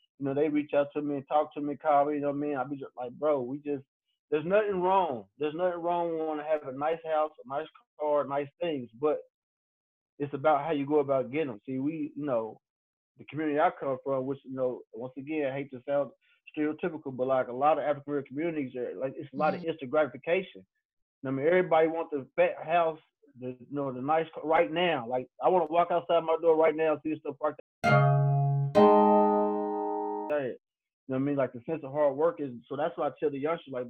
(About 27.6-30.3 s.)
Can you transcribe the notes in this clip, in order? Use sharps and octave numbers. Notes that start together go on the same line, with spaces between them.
C#3 D#5 F5
G#3 D#4 G5 A5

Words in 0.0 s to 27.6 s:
you know, they reach out to me and talk to me, call me. You know what I mean? I be just like, bro, we just there's nothing wrong. There's nothing wrong with want to have a nice house, a nice car, nice things, but it's about how you go about getting them. See, we, you know, the community I come from, which you know, once again, I hate to sound stereotypical, but like a lot of African American communities are like it's a lot of mm-hmm. instant gratification. I mean, everybody wants the fat house, the you know, the nice car right now. Like I want to walk outside my door right now and see the stuff parked